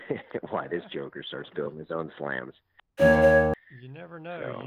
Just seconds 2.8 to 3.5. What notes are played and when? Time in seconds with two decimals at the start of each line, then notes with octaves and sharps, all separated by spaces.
2.99 D#2 D#3 A#3 D#4 C#5
3.21 C#5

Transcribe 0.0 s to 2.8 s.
Why this Joker starts building his own slams.